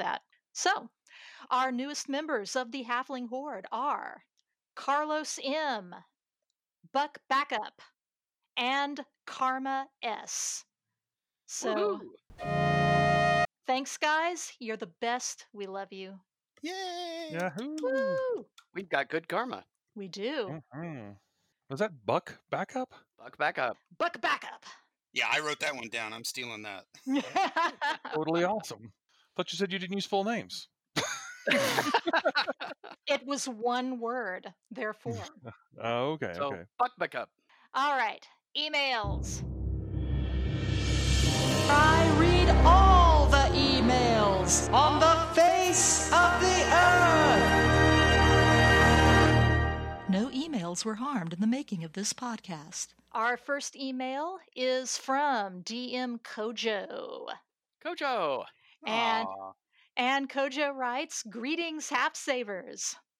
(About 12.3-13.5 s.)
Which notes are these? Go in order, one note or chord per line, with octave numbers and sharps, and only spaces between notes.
F2 D3 F3 G#3 D#5 F5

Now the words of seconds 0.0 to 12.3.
that. So, our newest members of the Halfling Horde are Carlos M., Buck Backup, and Karma S. So, Woohoo!